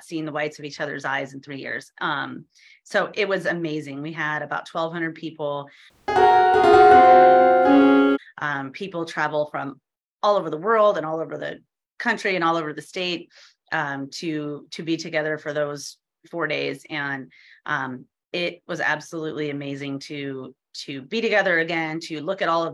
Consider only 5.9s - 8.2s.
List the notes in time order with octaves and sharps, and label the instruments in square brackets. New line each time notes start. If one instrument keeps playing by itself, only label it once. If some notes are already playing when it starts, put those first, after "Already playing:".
[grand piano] G#4
[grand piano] F#4 [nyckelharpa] A#4
[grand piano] F#4 [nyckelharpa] G#4
[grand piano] F4
F#4
[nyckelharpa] C4 [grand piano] F#4
[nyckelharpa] C#4 [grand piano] G#4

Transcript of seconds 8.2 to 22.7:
um, people travel from all over the world and all over the country and all over the state um, to to be together for those four days. And um, it was absolutely amazing to to be together again to look at all of